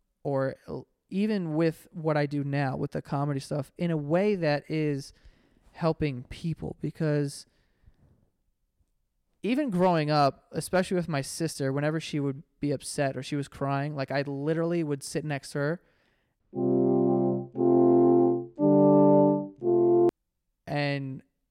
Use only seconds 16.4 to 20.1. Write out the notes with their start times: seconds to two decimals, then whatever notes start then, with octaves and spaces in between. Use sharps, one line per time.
16.55 C3 G3 C4 F4
17.56 C3 A3 C4 F4
18.59 D3 G3 D4
19.61 C3 A3 F4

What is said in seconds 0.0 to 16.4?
or even with what I do now with the comedy stuff in a way that is helping people because even growing up, especially with my sister, whenever she would be upset or she was crying, like I literally would sit next to her